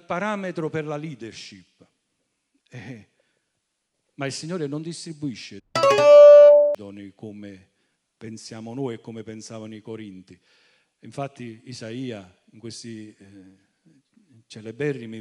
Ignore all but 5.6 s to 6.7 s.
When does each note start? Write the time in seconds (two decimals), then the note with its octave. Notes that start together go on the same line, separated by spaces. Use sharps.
5.75 E4
5.83 C#5
5.90 G#4
5.98 D4